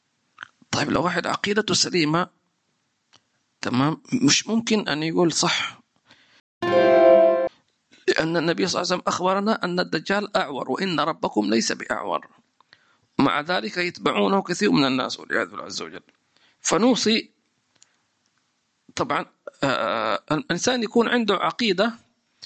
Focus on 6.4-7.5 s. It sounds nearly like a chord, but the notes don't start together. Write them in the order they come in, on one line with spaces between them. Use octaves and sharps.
F4 G3 C5 E4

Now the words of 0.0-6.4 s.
طيب لو واحد عقيدته سليمة تمام؟ مش ممكن أن يقول صح